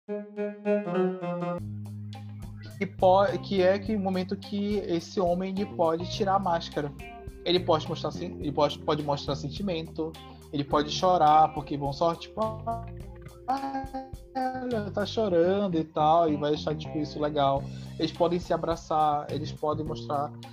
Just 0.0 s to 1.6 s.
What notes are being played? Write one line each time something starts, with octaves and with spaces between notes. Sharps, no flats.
G#3
G#3
G#3
F3
F#3
F3
F3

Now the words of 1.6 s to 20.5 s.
que, pode, que é que o momento que esse homem ele pode tirar a máscara. Ele pode mostrar, ele pode, pode mostrar sentimento, ele pode chorar, porque vão só tipo, ela tá chorando e tal, e vai achar tipo isso legal. Eles podem se abraçar, eles podem mostrar